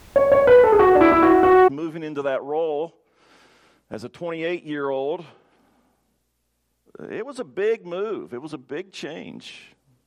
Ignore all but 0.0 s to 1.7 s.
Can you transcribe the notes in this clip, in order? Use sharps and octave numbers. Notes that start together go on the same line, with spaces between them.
C#5
C#5
B4
A4
G#4
F#4
D4
E4
E4
F#4
F#4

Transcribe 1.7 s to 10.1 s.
moving into that role as a 28 year old, it was a big move. It was a big change.